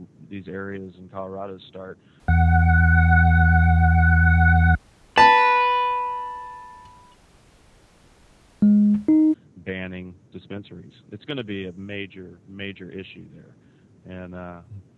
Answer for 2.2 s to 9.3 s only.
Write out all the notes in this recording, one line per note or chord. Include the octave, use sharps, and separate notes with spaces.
E2 F#5
B4 A5
G#3
D#4